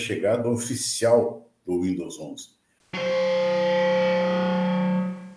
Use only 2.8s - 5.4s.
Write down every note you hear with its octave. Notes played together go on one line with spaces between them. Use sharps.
F#3 C5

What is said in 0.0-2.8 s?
chegada oficial do Windows 11